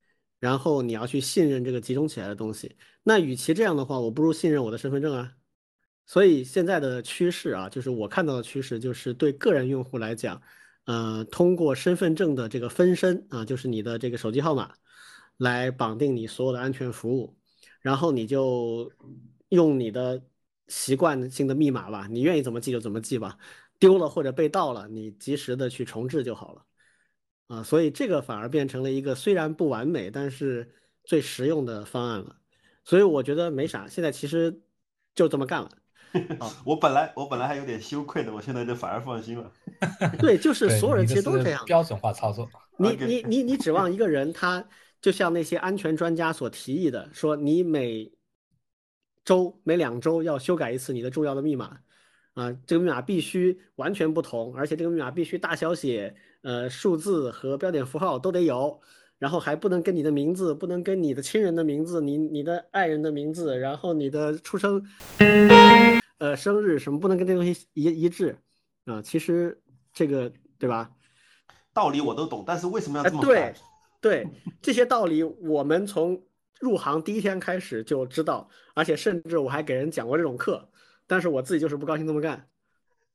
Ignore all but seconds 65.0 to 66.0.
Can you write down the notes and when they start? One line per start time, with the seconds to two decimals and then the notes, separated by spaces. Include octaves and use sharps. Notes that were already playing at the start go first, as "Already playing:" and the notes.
65.21 G#3
65.50 G#3 A#4
65.70 A#3